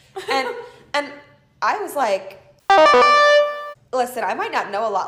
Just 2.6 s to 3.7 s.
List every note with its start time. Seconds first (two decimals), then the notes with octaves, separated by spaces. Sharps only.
2.70 G4
2.78 D#4
2.86 D5
2.94 B3
3.02 D5